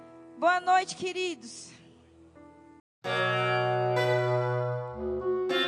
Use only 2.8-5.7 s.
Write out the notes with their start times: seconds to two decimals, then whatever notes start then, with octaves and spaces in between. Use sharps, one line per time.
3.04 B2 F#3 A#3
3.96 B4
4.92 D2
5.21 F#4
5.49 C4 F4